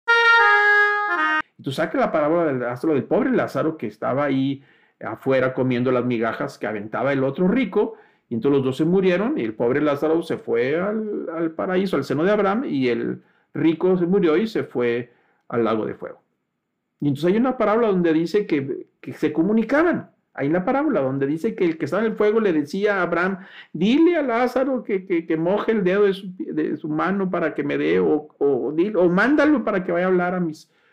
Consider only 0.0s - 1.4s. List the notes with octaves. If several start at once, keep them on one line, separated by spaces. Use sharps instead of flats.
A#4
A#4
G#4
F4
D#4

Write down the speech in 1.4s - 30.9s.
Y tú sacas la parábola del Lázaro, del pobre Lázaro que estaba ahí afuera comiendo las migajas que aventaba el otro rico, y entonces los dos se murieron, y el pobre Lázaro se fue al, paraíso, al seno de Abraham, y el rico se murió y se fue al lago de fuego. Y entonces hay una parábola donde dice que, que se comunicaban. Hay la parábola donde dice que el que estaba en el fuego le decía a Abraham, dile a Lázaro que, que, moje el dedo de su, mano para que me dé, o, o, o, mándalo para que vaya a hablar a mis,